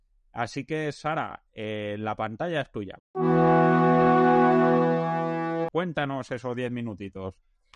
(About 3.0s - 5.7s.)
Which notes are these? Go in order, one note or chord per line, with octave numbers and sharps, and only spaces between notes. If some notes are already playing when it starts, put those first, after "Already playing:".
E3 B3 F#4